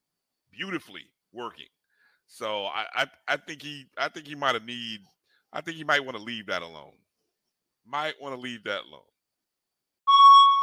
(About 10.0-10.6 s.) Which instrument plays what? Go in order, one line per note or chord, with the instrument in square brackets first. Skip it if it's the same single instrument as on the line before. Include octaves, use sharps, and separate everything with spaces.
[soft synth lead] C#6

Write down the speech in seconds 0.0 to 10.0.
beautifully working. So I I, I think he I think he might have need I think he might want to leave that alone. Might want to leave that alone.